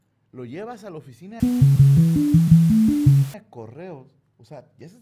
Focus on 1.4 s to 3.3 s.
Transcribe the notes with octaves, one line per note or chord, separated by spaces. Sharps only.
B3
C#3
C#3
E3
D4
E3
E3
A3
D4
C#3